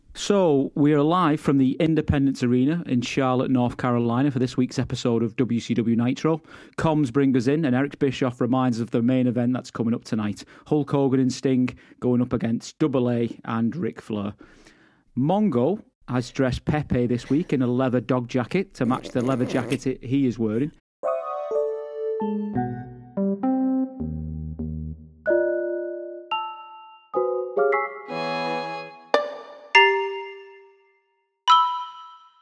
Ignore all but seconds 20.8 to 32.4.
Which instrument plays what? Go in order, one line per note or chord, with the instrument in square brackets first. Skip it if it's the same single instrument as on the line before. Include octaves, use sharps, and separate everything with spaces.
[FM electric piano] C5 D5 E5 F#5 C#6 D#6
A4 D5
G#3 A5
A1 B2 F#5
[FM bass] G3
C4
D#2
D#2
[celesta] F4 D5 D#5 F#6
A5 E6 F7
F#4 B4 C5 G#5 D#6
G4 G#4 C#5 F5 D6 F6
G#5 C#6 E6 B6 C7
[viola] E3 [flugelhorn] B3 [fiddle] G#4 G#5 [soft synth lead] C#5
[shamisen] D5
[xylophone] G4 A#5 A6 C7 F7
B5 E6 G7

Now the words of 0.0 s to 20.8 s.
So, we are live from the Independence Arena in Charlotte, North Carolina for this week's episode of WCW Nitro. Comms bring us in, and Eric Bischoff reminds us of the main event that's coming up tonight Hulk Hogan and Sting going up against Double A and Ric Flair. Mongo has dressed Pepe this week in a leather dog jacket to match the leather jacket he is wearing.